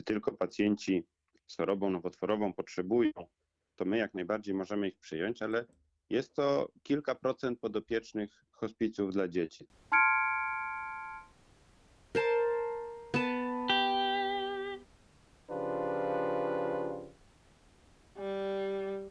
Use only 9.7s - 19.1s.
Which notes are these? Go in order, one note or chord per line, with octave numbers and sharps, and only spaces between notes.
A5 C6 F6 G#6 C#7 D7
A#4 C5 A5
B3 A5
G4
C#3 F3 D4 F4 G4 B4
G3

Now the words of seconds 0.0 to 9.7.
tylko pacjenci chorobą nowotworową potrzebują, to my jak najbardziej możemy ich przyjąć, ale jest to kilka procent podopiecznych hospicjów dla dzieci